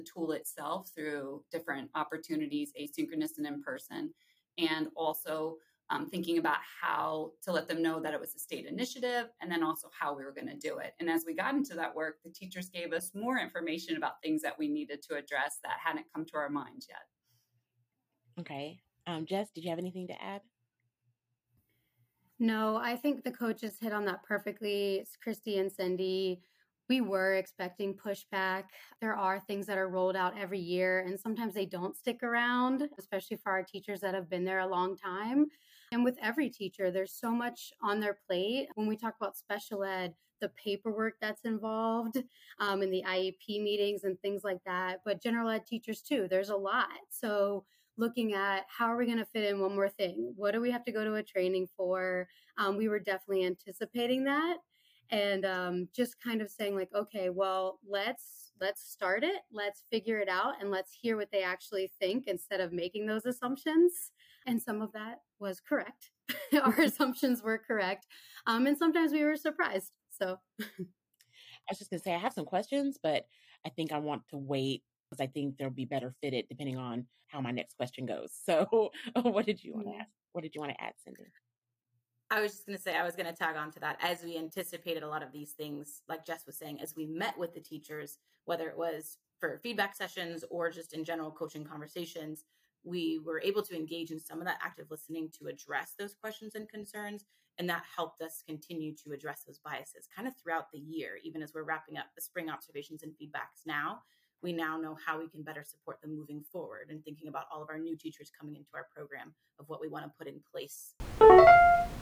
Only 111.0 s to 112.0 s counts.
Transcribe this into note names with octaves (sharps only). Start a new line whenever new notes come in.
A4
F#4
E5
F5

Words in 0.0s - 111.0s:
tool itself through different opportunities asynchronous and in person and also um, thinking about how to let them know that it was a state initiative and then also how we were going to do it and as we got into that work the teachers gave us more information about things that we needed to address that hadn't come to our minds yet okay um, jess did you have anything to add no, I think the coaches hit on that perfectly. It's Christy and Cindy. We were expecting pushback. There are things that are rolled out every year, and sometimes they don't stick around, especially for our teachers that have been there a long time. And with every teacher, there's so much on their plate. When we talk about special ed, the paperwork that's involved um, in the IEP meetings and things like that, but general ed teachers too, there's a lot. So looking at how are we going to fit in one more thing? What do we have to go to a training for? Um, we were definitely anticipating that and um, just kind of saying like okay well let's let's start it let's figure it out and let's hear what they actually think instead of making those assumptions and some of that was correct our assumptions were correct um, and sometimes we were surprised so i was just going to say i have some questions but i think i want to wait because I think they'll be better fitted depending on how my next question goes. So, what did you want to ask? What did you want to add, Cindy? I was just going to say, I was going to tag on to that. As we anticipated a lot of these things, like Jess was saying, as we met with the teachers, whether it was for feedback sessions or just in general coaching conversations, we were able to engage in some of that active listening to address those questions and concerns. And that helped us continue to address those biases kind of throughout the year, even as we're wrapping up the spring observations and feedbacks now we now know how we can better support them moving forward and thinking about all of our new teachers coming into our program of what we want to put in place